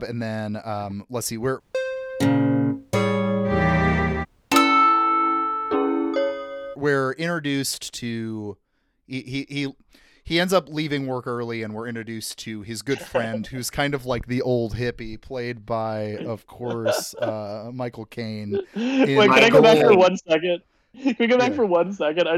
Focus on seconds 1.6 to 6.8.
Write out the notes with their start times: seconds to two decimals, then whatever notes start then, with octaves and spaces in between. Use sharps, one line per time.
1.75 C5
2.20 A#2 C#3
2.93 A2 G3 G#4 C#5
3.48 D#2 E3 G4
4.52 C#4 E4 A4 E6
5.71 C#4 E4 G#4
6.14 C#5 D#6